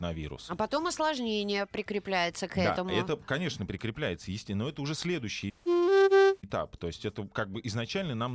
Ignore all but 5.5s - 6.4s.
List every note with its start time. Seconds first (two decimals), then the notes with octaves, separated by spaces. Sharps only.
5.66 F4
5.88 G4
6.10 G4